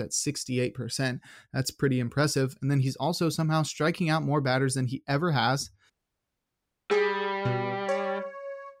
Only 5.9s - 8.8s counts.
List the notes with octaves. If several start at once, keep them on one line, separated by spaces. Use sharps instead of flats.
G3 G#4
B2
C#5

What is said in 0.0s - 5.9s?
at 68%. That's pretty impressive. And then he's also somehow striking out more batters than he ever has.